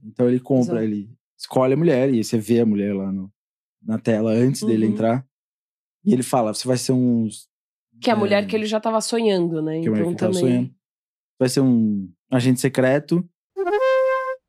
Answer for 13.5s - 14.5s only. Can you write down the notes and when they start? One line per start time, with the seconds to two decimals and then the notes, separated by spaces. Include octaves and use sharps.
13.57 G4
13.64 F4
13.71 G#4
13.78 C5